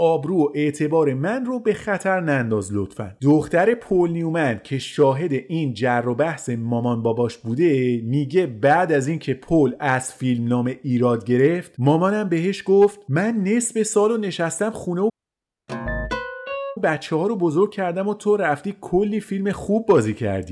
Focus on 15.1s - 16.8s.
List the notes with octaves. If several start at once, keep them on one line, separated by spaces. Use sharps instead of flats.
C2 A#2
G#1 D#5 A6
B4 C5 F#6
C#5